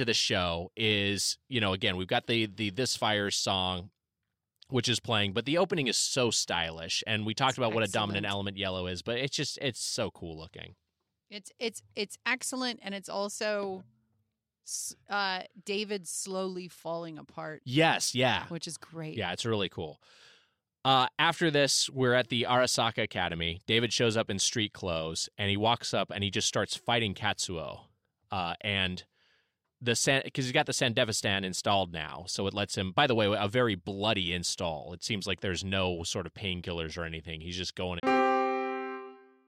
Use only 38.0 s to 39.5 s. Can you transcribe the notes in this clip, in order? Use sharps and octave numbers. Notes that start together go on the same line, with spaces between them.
C4 G4